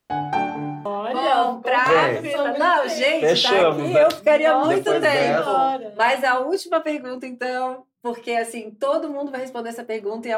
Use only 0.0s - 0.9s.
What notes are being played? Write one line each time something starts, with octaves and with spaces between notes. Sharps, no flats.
D3 F#5 G#5
F#3 A3 D4 G5 A5
D3